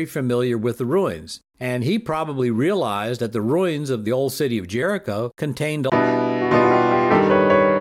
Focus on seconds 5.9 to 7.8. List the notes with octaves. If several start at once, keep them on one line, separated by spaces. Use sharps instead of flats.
B2 G3 B3 D4 E4
F#4
B2 G3 B3 D#4 F4
F#4
F4 G4
F4 G4
G2 D#3 G3 G4 A4
B4 C#5
B4 C#5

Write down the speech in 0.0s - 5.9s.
familiar with the ruins. And he probably realized that the ruins of the old city of Jericho contained a